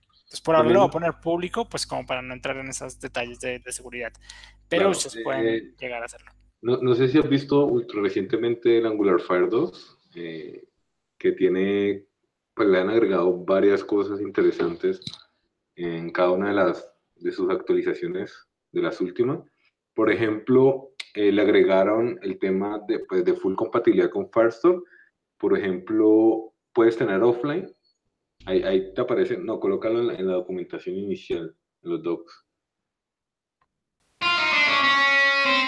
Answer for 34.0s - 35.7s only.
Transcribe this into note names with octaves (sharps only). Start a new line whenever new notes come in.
F4
D#4
D4
C#4
C#4
C4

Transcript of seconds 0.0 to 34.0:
Entonces, por ahora lo voy a poner público, pues como para no entrar en esos detalles de, seguridad. Pero ustedes pueden eh, llegar a hacerlo. No, no, sé si has visto ultra recientemente el Angular Fire 2, eh, que tiene, pues le han agregado varias cosas interesantes en cada una de las de sus actualizaciones de las últimas. Por ejemplo, eh, le agregaron el tema de, pues, de full compatibilidad con Firestore. Por ejemplo, puedes tener offline. Ahí, te aparece, no, colócalo en la, documentación inicial, en los docs.